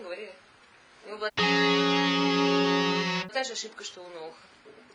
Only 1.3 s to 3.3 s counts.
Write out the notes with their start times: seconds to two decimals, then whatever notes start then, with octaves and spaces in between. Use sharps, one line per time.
1.39 F3 F#3 C#4 G#4 G#5